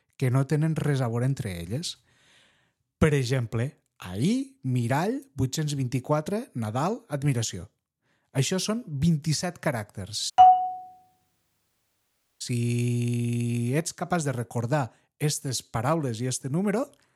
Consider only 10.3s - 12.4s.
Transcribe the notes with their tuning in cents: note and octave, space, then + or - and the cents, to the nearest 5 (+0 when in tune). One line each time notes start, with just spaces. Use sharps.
F#5 -5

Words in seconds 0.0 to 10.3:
que no tenen res a veure entre elles. Per exemple, ahir, mirall, 824, Nadal, admiració. Això són 27 caràcters.